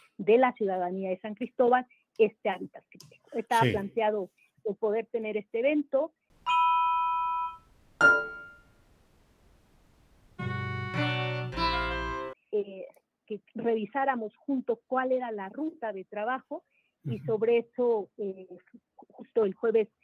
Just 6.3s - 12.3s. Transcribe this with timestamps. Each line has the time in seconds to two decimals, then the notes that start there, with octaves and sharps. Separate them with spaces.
6.47 B5 E6 D#7 G7
8.01 F6
10.39 G2 B2 G3 F#4
10.94 B2 F#3 D4
11.52 A#1 C3 E4
11.72 F5
11.91 C5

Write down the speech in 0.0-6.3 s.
de la ciudadanía de San Cristóbal este hábitat crítico. Estaba planteado el poder tener este evento,